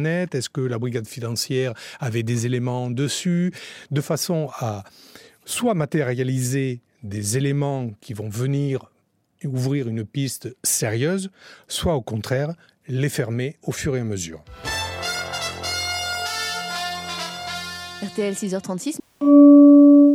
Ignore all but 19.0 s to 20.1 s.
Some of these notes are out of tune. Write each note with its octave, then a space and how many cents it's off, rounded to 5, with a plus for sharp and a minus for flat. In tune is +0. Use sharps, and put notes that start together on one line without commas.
D4 -45 D5 -25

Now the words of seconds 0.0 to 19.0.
net? Est-ce que la brigade financière avait des éléments dessus? De façon à soit matérialiser des éléments qui vont venir ouvrir une piste sérieuse, soit au contraire les fermer au fur et à mesure. RTL 6h36,